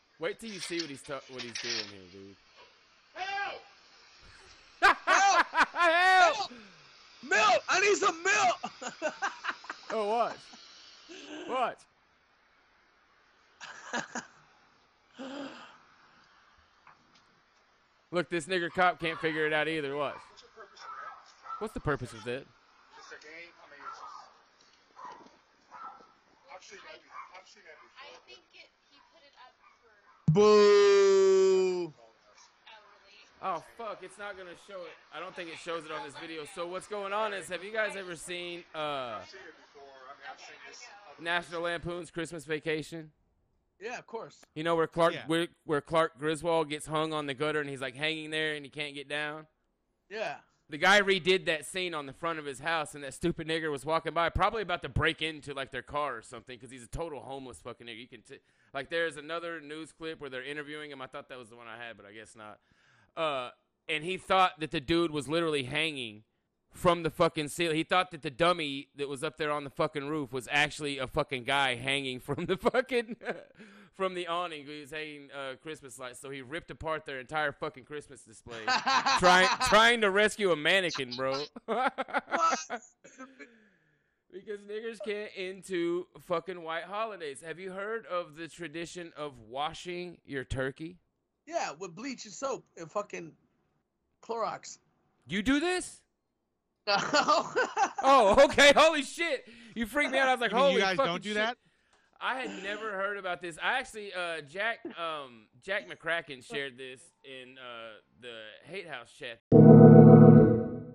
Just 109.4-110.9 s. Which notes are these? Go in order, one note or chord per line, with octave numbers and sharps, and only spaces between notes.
A#2 D#3 A3 B3